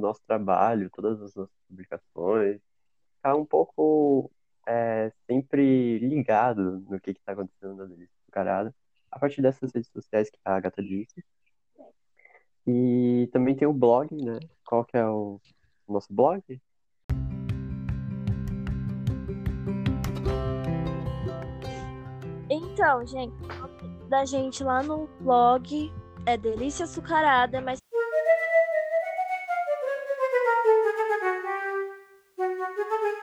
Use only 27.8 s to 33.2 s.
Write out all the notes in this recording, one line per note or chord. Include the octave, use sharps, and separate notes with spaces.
A#4
D#5
E5
E5
E5
D#5
E5
F#5
F#5
F#5
F5
D5
C5
C#5
C#5
C5
B4
A#4
A4
G#4
A4
G#4
F#4
G4
F#4
F#4
G#4
A4
G#4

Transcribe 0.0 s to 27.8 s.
nosso trabalho, todas as nossas publicações, ficar um pouco é, sempre ligado no que está acontecendo na Delícia Açucarada, a partir dessas redes sociais que a Agatha disse. E também tem o blog, né? Qual que é o nosso blog? Então, gente, da gente lá no blog é Delícia Açucarada, mas